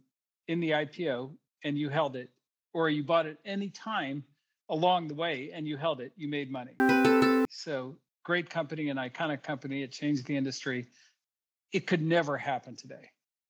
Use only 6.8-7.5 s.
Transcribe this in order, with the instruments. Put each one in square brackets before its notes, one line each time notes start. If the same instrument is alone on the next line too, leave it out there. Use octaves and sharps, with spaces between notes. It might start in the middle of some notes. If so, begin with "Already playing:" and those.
Already playing: [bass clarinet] C4 [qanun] G4
[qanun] B4
A4
A4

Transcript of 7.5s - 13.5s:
So great company, an iconic company. It changed the industry. It could never happen today.